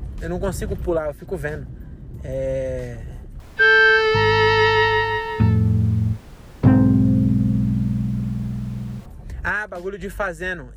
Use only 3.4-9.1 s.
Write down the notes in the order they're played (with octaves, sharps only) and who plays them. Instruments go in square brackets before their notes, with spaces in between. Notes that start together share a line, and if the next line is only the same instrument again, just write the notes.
[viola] A4 [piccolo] G6
[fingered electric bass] G#1 [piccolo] A#5
[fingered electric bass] F2 A2
[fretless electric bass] B1 G#2 F#3 C4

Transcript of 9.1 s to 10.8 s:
Ah, bagulho de fazendo.